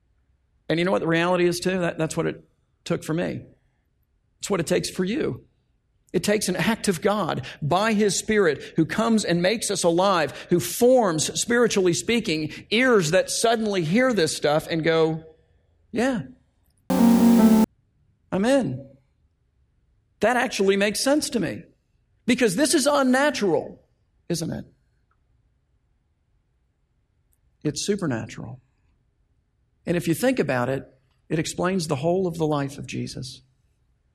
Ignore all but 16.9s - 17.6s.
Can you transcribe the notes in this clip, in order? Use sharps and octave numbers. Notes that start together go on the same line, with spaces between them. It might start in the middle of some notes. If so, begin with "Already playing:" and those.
Already playing: F#2 F#3 C4 D4
A#3
A#3
A3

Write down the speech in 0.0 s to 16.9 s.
And you know what the reality is too? That, that's what it took for me. It's what it takes for you. It takes an act of God by His Spirit who comes and makes us alive, who forms, spiritually speaking, ears that suddenly hear this stuff and go, yeah,